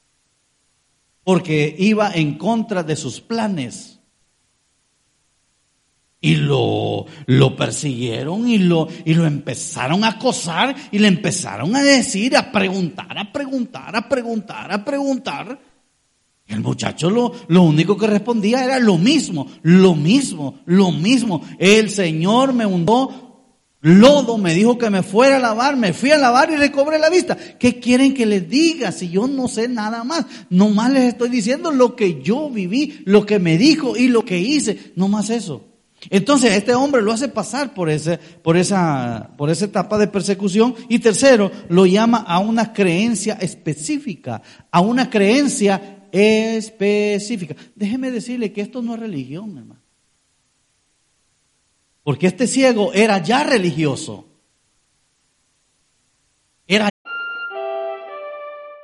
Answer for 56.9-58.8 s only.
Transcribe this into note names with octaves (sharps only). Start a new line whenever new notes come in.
F6
G4 E5
D5